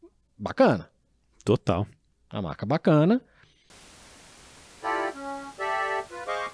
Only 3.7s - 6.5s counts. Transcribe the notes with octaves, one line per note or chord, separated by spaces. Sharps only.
E4 F4 G4 A4 D5
C#4
G4 A4 D5 E5
F4 B4
G#4 C5 D#5 F5 C#6 D6